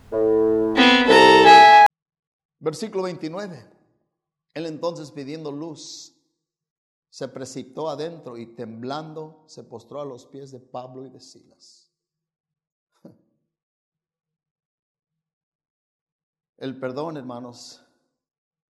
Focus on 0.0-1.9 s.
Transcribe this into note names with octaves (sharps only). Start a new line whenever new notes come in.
A2
B3 C4
C2 A4 A#5
E5 G#5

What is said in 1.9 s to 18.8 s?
Versículo 29. Él entonces pidiendo luz, se precipitó adentro y temblando se postró a los pies de Pablo y de Silas. El perdón, hermanos,